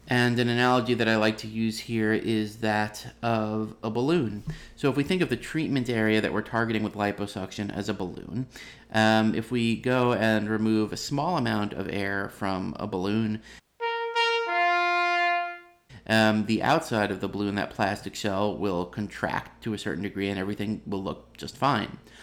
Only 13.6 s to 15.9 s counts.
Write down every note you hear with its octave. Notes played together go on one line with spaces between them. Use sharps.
A#4
A#4
F4